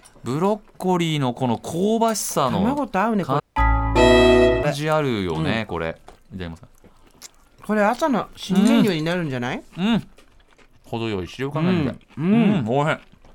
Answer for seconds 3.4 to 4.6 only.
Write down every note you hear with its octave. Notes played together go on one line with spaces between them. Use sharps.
A1 C#4 A5 B5 D#6 B6
B2 E4 B4 D#5 E5 A5